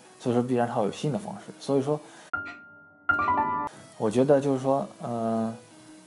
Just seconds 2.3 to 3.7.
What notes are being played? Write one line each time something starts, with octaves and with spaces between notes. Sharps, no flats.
F6
F6
D6
B5
A5